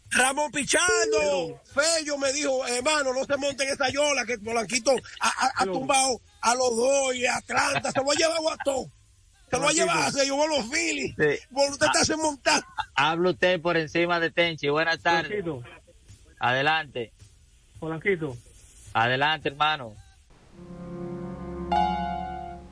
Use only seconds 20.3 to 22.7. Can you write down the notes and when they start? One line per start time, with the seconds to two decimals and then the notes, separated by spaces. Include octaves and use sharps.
20.51 C#2 F3 F#3
21.72 F5 F#5 G#5